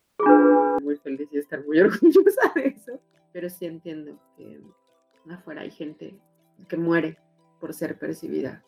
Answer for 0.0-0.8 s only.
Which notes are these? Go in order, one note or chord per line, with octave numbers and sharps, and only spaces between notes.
D4 F4 G#4 B4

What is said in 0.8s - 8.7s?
muy feliz y estar muy orgullosa de eso. Pero sí entiendo que afuera hay gente que muere por ser percibida